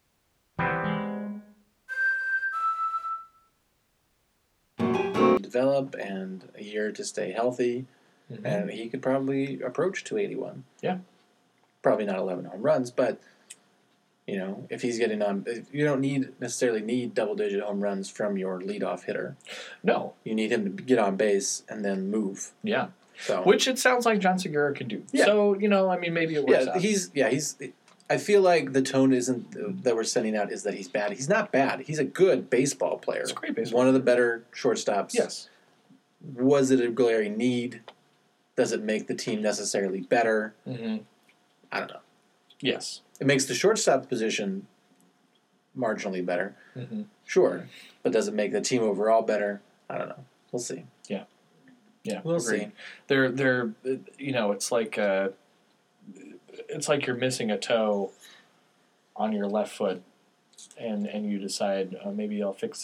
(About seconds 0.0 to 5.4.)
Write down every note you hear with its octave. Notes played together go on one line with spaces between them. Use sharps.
E3 G3 B3 C4
G#3
G6
E6
F#2 A#2
G4 G#5
G2 F#3 A3 A#3 C4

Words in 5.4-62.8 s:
develop and a year to stay healthy. Mhm. and he could probably approach 281. Yeah. Probably not 11 home runs, but you know, if he's getting on, you don't need necessarily need double digit home runs from your leadoff hitter. No, You need him to get on base and then move. yeah, So which it sounds like Jean Segura can do. Yeah. So you know, I mean, maybe it works yeah, out. he's yeah he's. I feel like the tone isn't that we're sending out is that he's bad. He's not bad. He's a good baseball player. It's a great baseball. one of the better shortstops. yes, Was it a glaring need? Does it make the team necessarily better? hmm I don't know. yes, It makes the shortstop position marginally better, hmm sure, but does it make the team overall better? I don't know. We'll see. Yeah. Yeah. We'll agreed. see. They're they're you know, it's like uh, it's like you're missing a toe on your left foot. And, and you decide uh, maybe I'll fix